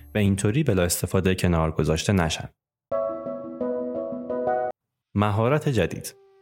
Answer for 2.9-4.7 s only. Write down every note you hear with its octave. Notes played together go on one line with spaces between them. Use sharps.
B3 C#5 E5
E4
B3 C#5 E5
E4
B3 B4 D#5
E4
E4 C#5 E5
B3
F#4 B4 D#5
F#4 D#5 F#5